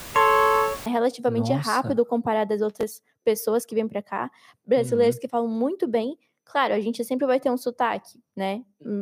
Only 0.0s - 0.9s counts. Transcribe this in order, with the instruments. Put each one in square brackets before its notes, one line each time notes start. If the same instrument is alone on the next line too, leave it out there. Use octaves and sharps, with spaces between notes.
[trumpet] A4 [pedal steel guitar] C#5 [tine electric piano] C6